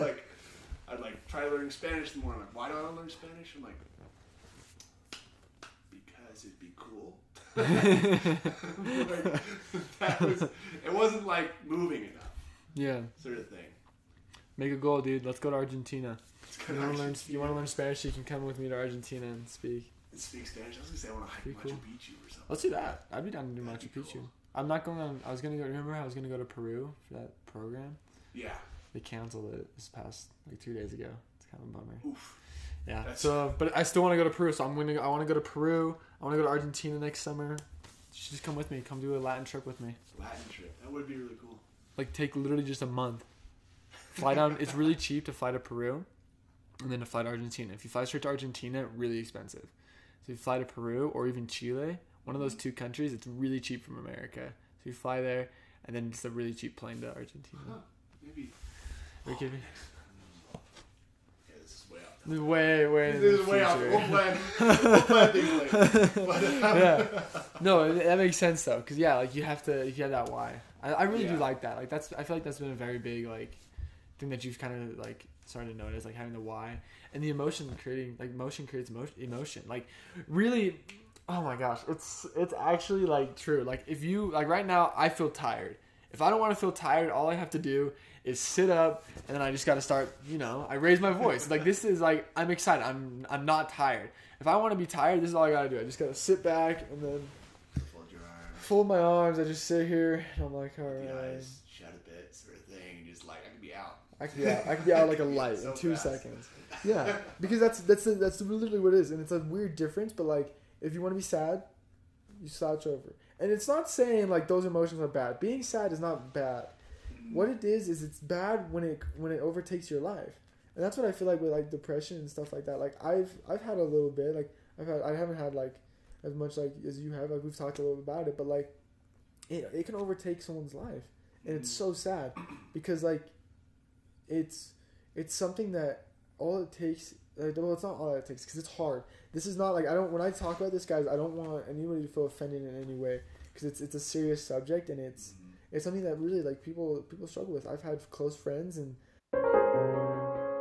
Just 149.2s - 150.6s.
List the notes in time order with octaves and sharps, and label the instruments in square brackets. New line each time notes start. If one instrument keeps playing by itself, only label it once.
[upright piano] C#4 [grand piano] C5
[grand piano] A#4
[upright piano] G#3 [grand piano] G#4 C5
[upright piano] C3
C#4
C#4
C#4